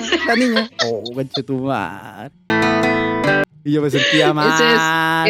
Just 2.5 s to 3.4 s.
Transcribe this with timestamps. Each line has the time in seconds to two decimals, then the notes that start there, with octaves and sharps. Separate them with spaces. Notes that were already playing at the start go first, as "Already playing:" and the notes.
Already playing: A2 E3 A3
2.62 B3
2.83 B3
3.24 D3 G3